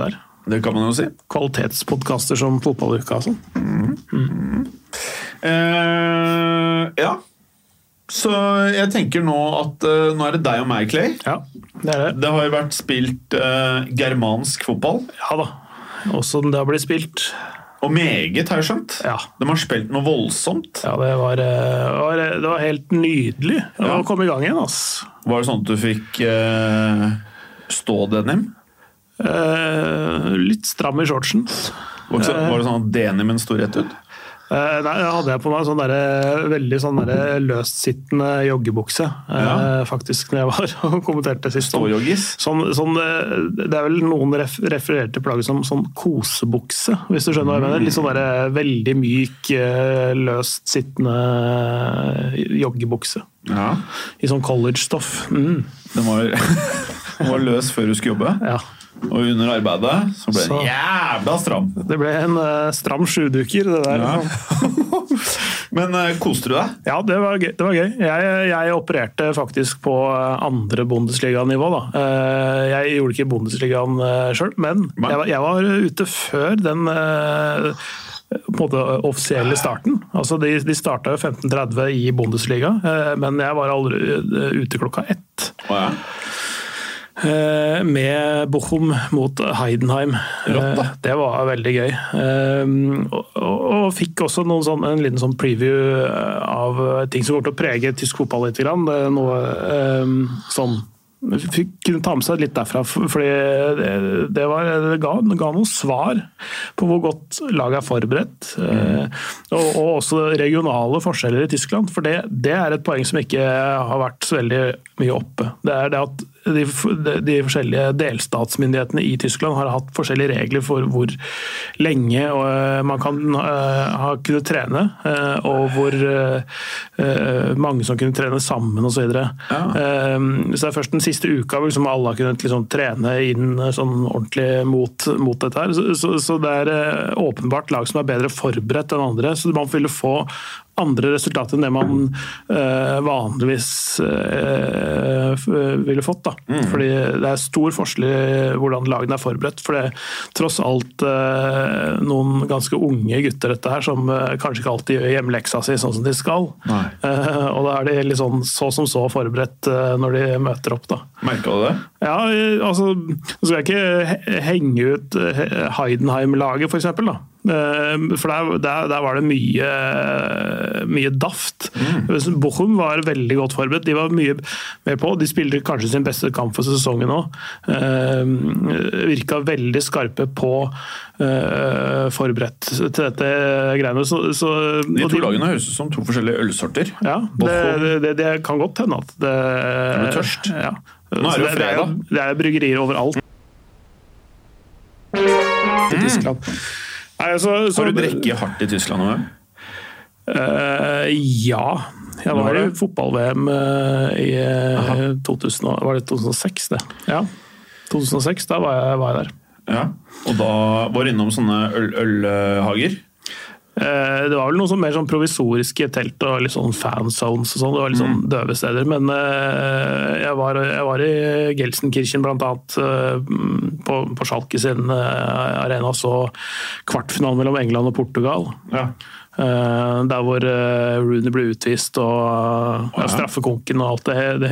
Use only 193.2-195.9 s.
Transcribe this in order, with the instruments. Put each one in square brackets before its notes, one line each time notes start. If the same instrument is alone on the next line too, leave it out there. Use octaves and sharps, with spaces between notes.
[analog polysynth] G3
A#4
C#5
G#3
C6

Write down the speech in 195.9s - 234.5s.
i mm. Tyskland. Nei, så, så, Har du drukket hardt i Tyskland noen gang? Uh, ja. Jeg var i fotball-VM uh, i uh, 2000, var det 2006, det. Ja. 2006, da var jeg, var jeg der. Ja, Og da var du innom sånne ølhager? Uh, det var vel noe sånn mer sånn provisoriske telt og litt sånn fanzones og sånn. Det var litt sånn mm. døve steder. Men jeg var, jeg var i Gelsenkirchen blant annet på, på Schalke sin arena så kvartfinalen mellom England og Portugal. Ja. Eh, der hvor eh, Rooney ble utvist og ja, straffekonken og alt det, det,